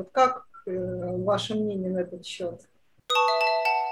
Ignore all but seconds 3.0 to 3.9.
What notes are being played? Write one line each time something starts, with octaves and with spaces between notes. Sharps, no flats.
B4 D#6
A5 C#6
E5
A5
E5
F#5 A5